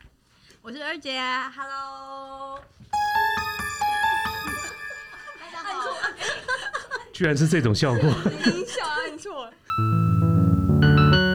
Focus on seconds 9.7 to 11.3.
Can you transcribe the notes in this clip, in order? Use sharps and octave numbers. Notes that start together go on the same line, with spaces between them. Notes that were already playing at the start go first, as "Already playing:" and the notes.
Already playing: E6
A2
E3
F#2
E3
F#2
D2
D2
D3 F#6
F#3 E6
F#3 F#6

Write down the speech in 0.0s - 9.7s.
我是二姐，Hello。居然是这种效果！音效按错，